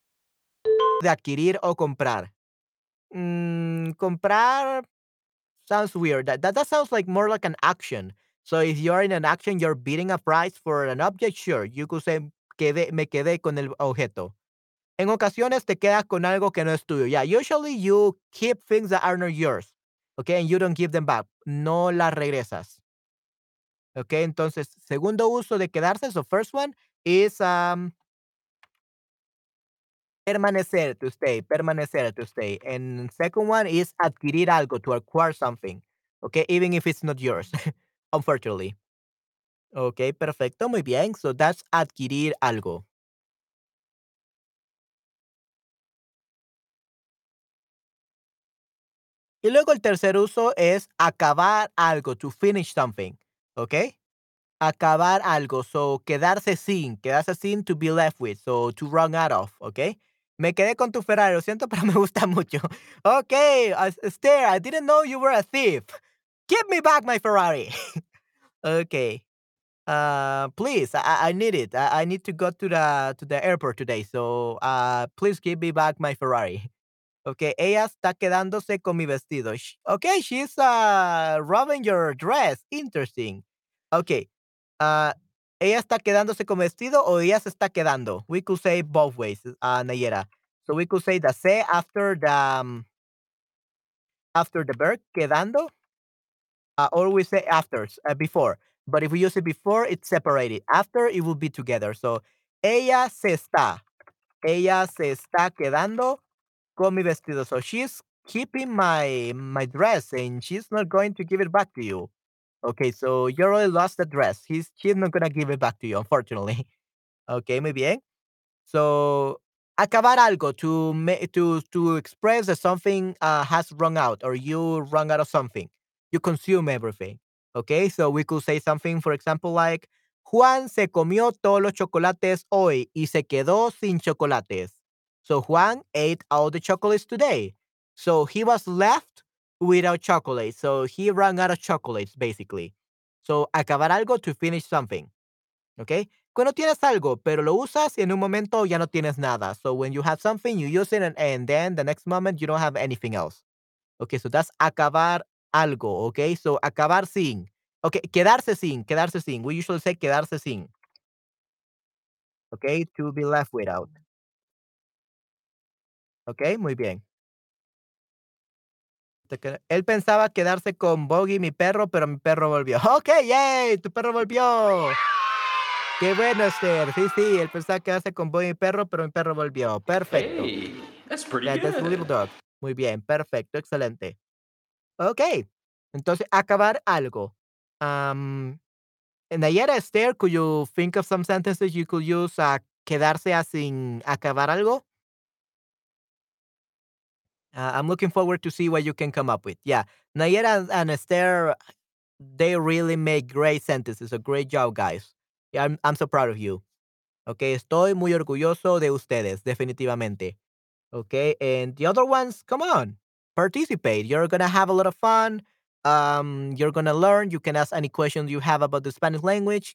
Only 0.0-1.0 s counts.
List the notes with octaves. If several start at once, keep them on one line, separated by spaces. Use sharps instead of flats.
A4
B4 C6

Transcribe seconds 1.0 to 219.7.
de adquirir o comprar. Mm, comprar sounds weird. That, that that sounds like more like an action. So if you're in an action, you're bidding a price for an object, sure, you could say me quedé con el objeto. En ocasiones te quedas con algo que no es tuyo. Yeah, usually you keep things that are not yours. Okay, and you don't give them back. No las regresas. Okey, entonces, segundo uso de quedarse, so first one is, um permanecer, to stay, permanecer, to stay. And second one is adquirir algo, to acquire something, okay, even if it's not yours, unfortunately. Okey, perfecto, muy bien. So that's adquirir algo. Y luego el tercer uso es acabar algo, to finish something, ¿okey? Acabar algo, so quedarse sin, quedarse sin, to be left with, so to run out of, ¿okey? Me quedé con tu Ferrari, lo siento, pero me gusta mucho. Uh, Esther, I didn't know you were a thief. Give me back my Ferrari. Okay. Uh, please, I I need it. I I need to go to the to the airport today, so, uh, please give me back my Ferrari. Okay, ella está quedándose con mi vestido. Sh okey, she's, uh, robbing your dress, interesting. Okay. ah, ¿ella está quedándose con vestido o ella se está quedando? We could say both ways, uh, Nayera. So we could say the se after the, um after the verb, quedando, uh, or we say after, uh, before. But if we use it before, it's separated. After, it will be together. So, ella se está, ella se está quedando con mi vestido. So she's keeping my my dress and she's not going to give it back to you. Okay, so you already lost the dress. He's she's not gonna give it back to you, unfortunately. Okay, muy bien. So, acabar algo to to to express that something, uh, has run out or you run out of something. You consume everything. Okay, so we could say something, for example, like, Juan se comió todos los chocolates hoy y se quedó sin chocolates. So Juan ate all the chocolates today. So he was left without chocolate. So he ran out of chocolates, basically. So acabar algo to finish something. ¿Ok? Cuando tienes algo, pero lo usas y en un momento ya no tienes nada. So when you have something, you use it and, and then the next moment you don't have anything else. Okay, so that's acabar algo. Okay, so acabar sin. Okay, quedarse sin, quedarse sin. We usually say quedarse sin. Okay, to be left without. Okey, muy bien. Él pensaba quedarse con Boggy, mi perro, pero mi perro volvió. Okey, yay, tu perro volvió. Qué bueno, Esther. Sí, sí, él pensaba quedarse con Boggy, mi perro, pero mi perro volvió. Perfecto. Hey, that's pretty Yeah, that's good. dog. Muy bien, perfecto, excelente. Okey, entonces acabar algo. Am, Nayara, Esther, could you think of some sentences you could use, ah, quedarse a sin acabar algo? Uh, I'm looking forward to see what you can come up with. Yeah, Nayera and, and Esther, they really make great sentences. A great job, guys. Yeah, I'm, I'm so proud of you. Okay, estoy muy orgulloso de ustedes, definitivamente. Okay, and the other ones, come on, participate. You're gonna have a lot of fun. Um, you're gonna learn. You can ask any questions you have about the Spanish language.